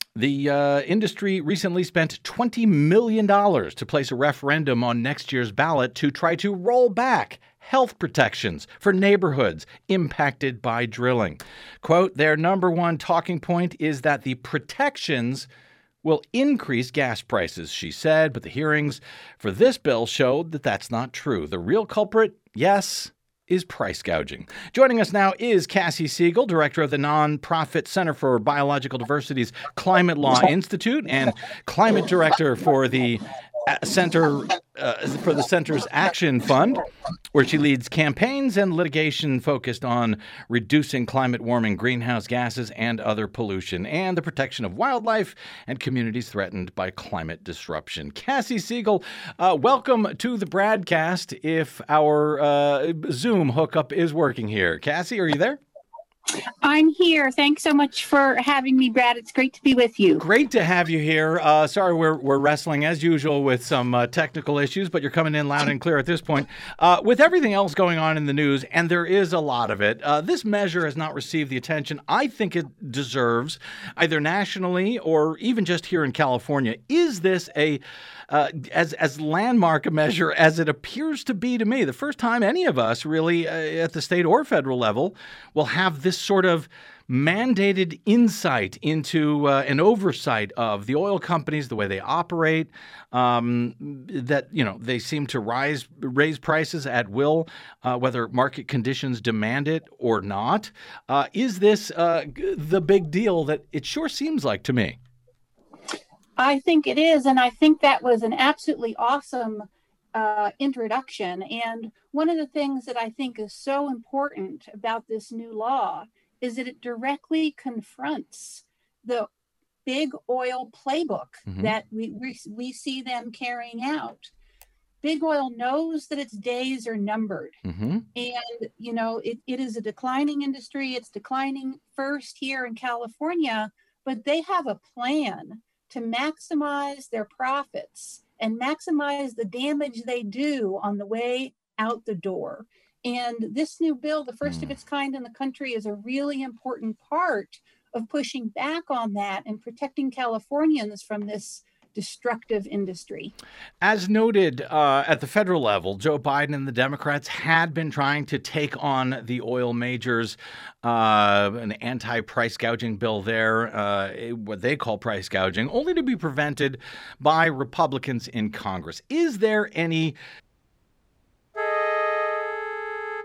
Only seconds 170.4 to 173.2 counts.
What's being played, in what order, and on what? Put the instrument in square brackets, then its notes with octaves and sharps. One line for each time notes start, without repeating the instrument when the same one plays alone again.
[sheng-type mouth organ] G#4 A4 [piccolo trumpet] D#5